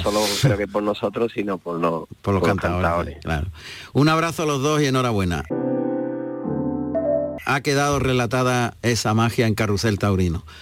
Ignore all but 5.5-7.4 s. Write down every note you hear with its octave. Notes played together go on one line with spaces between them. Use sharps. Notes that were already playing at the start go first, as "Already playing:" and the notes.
Already playing: C3 E3 B3 D4 G4 C5
E2 D3 F#3 C4
E5
D5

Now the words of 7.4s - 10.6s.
Ha quedado relatada esa magia en Carrusel Taurino.